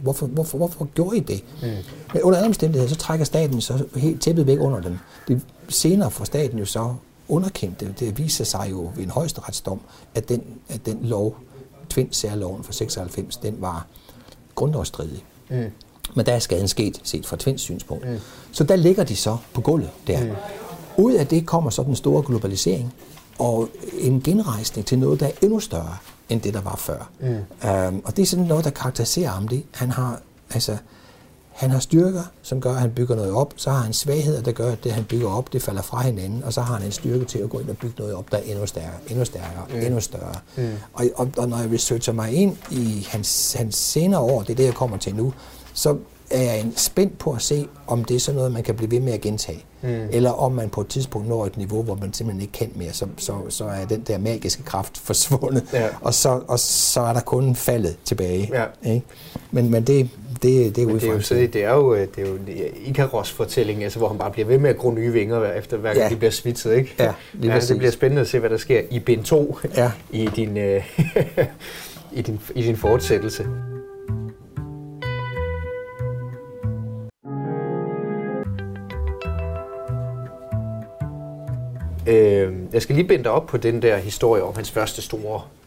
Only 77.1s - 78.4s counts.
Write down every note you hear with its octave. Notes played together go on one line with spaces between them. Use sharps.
A#2 C#3 G3 A#3 D#4 G#4
D#3
F3
G#3
C4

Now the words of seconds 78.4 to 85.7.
Øh, jeg skal lige binde op på den der historie om hans første store